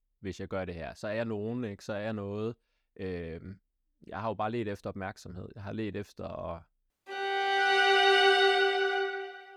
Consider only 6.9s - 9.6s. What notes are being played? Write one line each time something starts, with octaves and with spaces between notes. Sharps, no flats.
G4 F#5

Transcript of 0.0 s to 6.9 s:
hvis jeg gør det her. Så er jeg nogen, ikke? så er jeg noget. Øh, jeg har jo bare let efter opmærksomhed. Jeg har let efter at